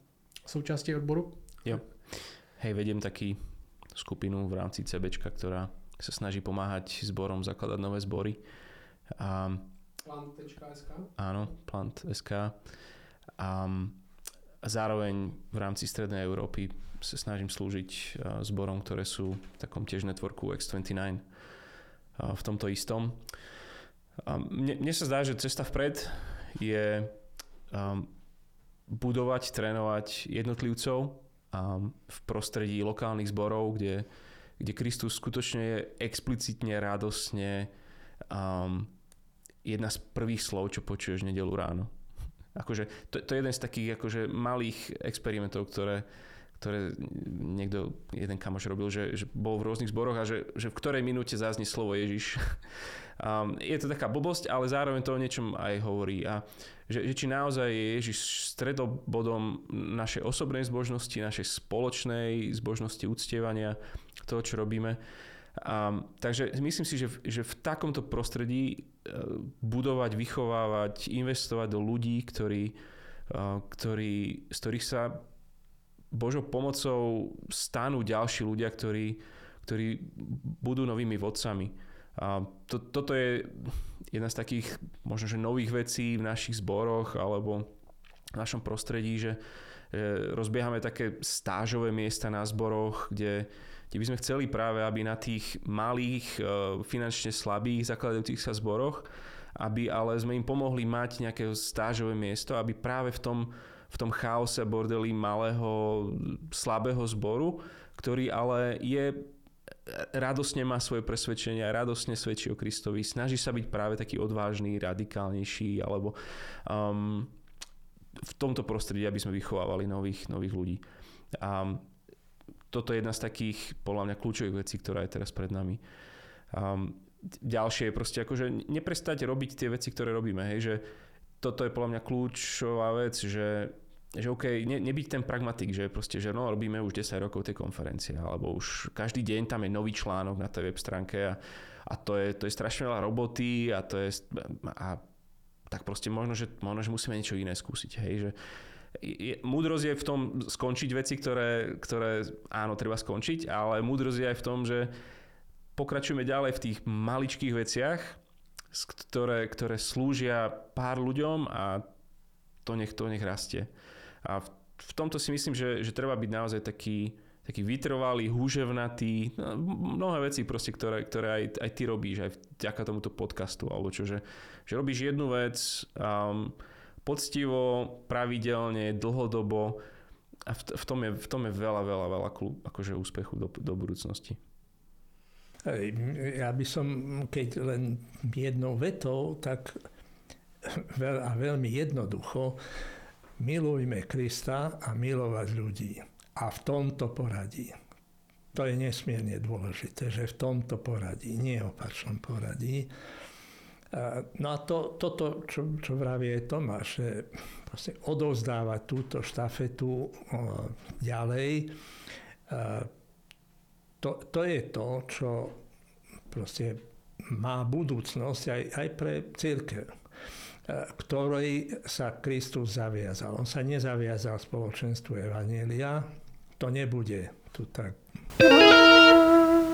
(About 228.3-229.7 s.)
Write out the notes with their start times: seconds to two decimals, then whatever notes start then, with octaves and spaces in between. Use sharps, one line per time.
228.41 E4 C5
228.49 C#4 A#4
228.57 E4 G#4
228.71 A#4